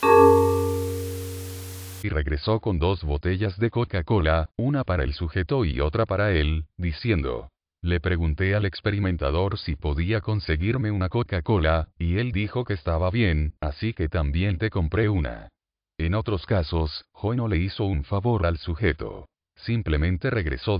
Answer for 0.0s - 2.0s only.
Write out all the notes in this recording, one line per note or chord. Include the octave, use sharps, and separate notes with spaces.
F#2 C#4 G#4 A#4 A5 D6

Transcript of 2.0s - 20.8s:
y regresó con dos botellas de Coca-Cola, una para el sujeto y otra para él, diciendo, le pregunté al experimentador si podía conseguirme una Coca-Cola, y él dijo que estaba bien, así que también te compré una. En otros casos, Joe no le hizo un favor al sujeto. Simplemente regresó